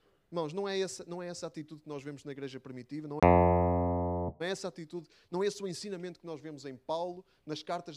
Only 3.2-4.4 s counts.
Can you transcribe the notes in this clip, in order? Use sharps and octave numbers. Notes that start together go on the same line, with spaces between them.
F2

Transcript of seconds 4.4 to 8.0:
é essa atitude, não é esse o ensinamento que nós vemos em Paulo, nas cartas